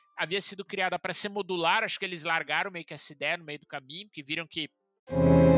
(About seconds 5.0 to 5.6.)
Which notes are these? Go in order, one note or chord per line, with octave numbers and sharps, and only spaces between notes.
E2 C3 E3 G#3 C#4 C5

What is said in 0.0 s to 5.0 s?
havia sido criada para ser modular. Acho que eles largaram meio que essa ideia no meio do caminho, que viram que